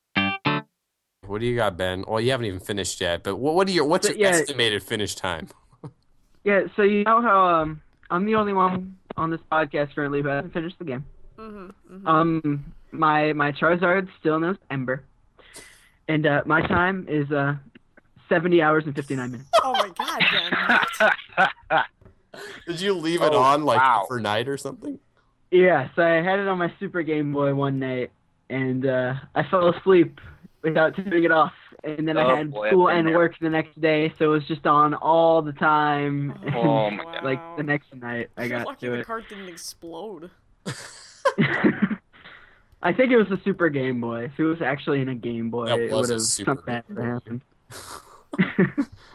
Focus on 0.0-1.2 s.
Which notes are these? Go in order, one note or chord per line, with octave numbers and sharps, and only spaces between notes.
G2 G4
D3 F#3 A3